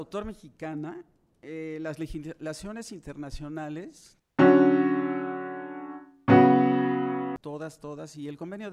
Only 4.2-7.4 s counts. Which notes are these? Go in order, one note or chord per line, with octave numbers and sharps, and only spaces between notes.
D3 F#3 C#4 F#4
C#3 F#3 B3 F#4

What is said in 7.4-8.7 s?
todas, todas, y el convenio